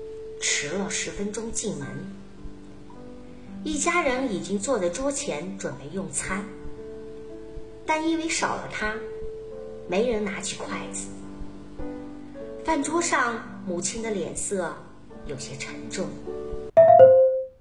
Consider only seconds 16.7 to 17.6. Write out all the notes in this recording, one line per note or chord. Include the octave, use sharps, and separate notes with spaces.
E5
F5
C5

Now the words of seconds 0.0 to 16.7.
迟了十分钟进门。一家人已经坐在桌前准备用餐，但因为少了他，没人拿起筷子。饭桌上，母亲的脸色有些沉重。